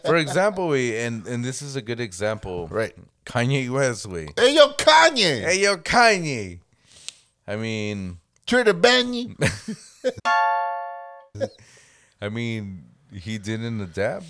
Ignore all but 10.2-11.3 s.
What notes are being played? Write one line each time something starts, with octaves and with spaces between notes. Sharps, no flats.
C#5 F5 A5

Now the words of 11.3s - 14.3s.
I mean, he didn't adapt.